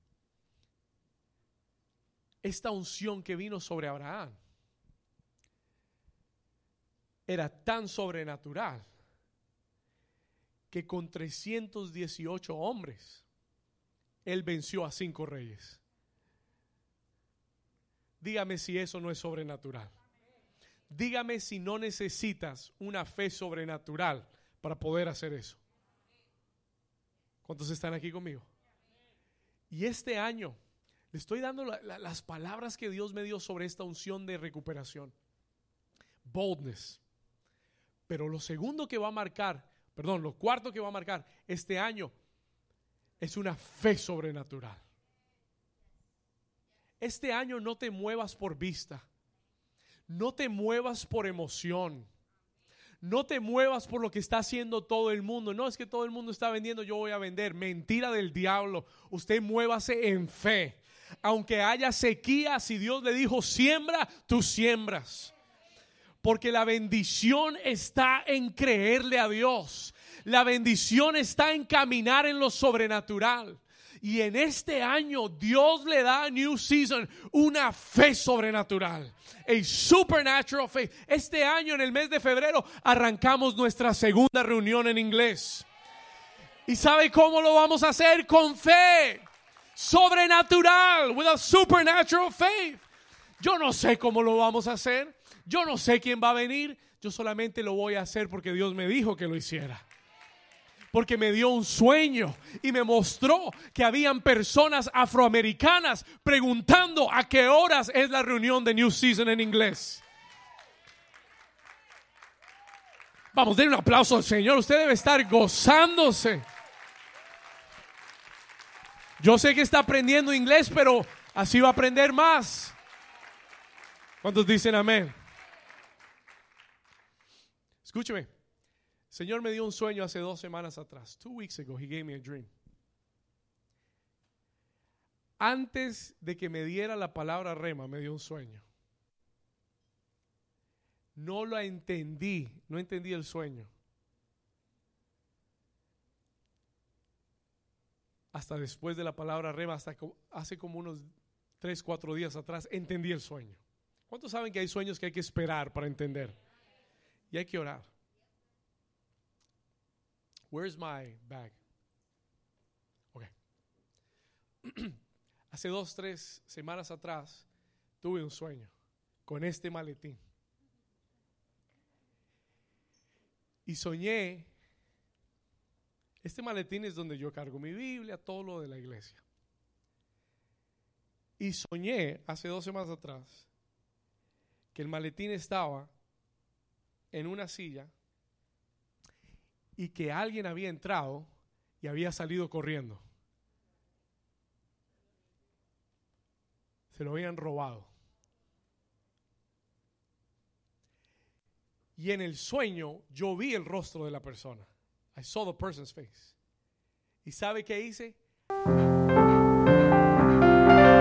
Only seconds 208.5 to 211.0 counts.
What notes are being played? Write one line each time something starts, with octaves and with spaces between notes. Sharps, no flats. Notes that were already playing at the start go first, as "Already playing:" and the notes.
Already playing: G4
F2 C3
C5
C2 C3 A4
F2 D3 C5
G4
C2 C3
F4
C2 C3 F5
D5
C5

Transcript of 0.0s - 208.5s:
Esta unción que vino sobre Abraham era tan sobrenatural que con 318 hombres él venció a cinco reyes. Dígame si eso no es sobrenatural. Dígame si no necesitas una fe sobrenatural para poder hacer eso. ¿Cuántos están aquí conmigo? Y este año le estoy dando las palabras que Dios me dio sobre esta unción de recuperación. Boldness. Pero lo segundo que va a marcar, perdón, lo cuarto que va a marcar este año es una fe sobrenatural. Este año no te muevas por vista. No te muevas por emoción. No te muevas por lo que está haciendo todo el mundo. No es que todo el mundo está vendiendo, yo voy a vender. Mentira del diablo. Usted muévase en fe. Aunque haya sequía, si Dios le dijo siembra, tú siembras. Porque la bendición está en creerle a Dios. La bendición está en caminar en lo sobrenatural. Y en este año Dios le da a New Season una fe sobrenatural. A supernatural faith. Este año, en el mes de febrero, arrancamos nuestra segunda reunión en inglés. ¿Y sabe cómo lo vamos a hacer? Con fe. Sobrenatural. With a supernatural faith. Yo no sé cómo lo vamos a hacer. Yo no sé quién va a venir. Yo solamente lo voy a hacer porque Dios me dijo que lo hiciera porque me dio un sueño y me mostró que habían personas afroamericanas preguntando a qué horas es la reunión de New Season en inglés. Vamos, denle un aplauso al Señor. Usted debe estar gozándose. Yo sé que está aprendiendo inglés, pero así va a aprender más. ¿Cuántos dicen amén? Escúcheme. Señor me dio un sueño hace dos semanas atrás. Two weeks ago, he gave me a dream. Antes de que me diera la palabra rema, me dio un sueño. No lo entendí, no entendí el sueño. Hasta después de la palabra rema, hasta hace como unos tres, cuatro días atrás, entendí el sueño. ¿Cuántos saben que hay sueños que hay que esperar para entender? Y hay que orar. Where's my bag? Okay. Hace dos, tres semanas atrás tuve un sueño con este maletín. Y soñé, este maletín es donde yo cargo mi Biblia, todo lo de la iglesia. Y soñé hace dos semanas atrás que el maletín estaba en una silla y que alguien había entrado y había salido corriendo. Se lo habían robado. Y en el sueño yo vi el rostro de la persona. I saw the person's face. ¿Y sabe qué hice?